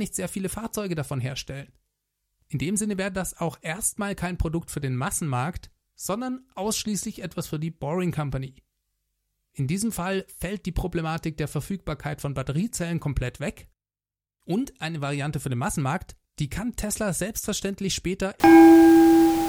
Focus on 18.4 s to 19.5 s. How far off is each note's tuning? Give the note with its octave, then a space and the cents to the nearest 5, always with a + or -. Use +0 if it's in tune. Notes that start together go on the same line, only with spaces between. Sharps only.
E4 +0 G5 +45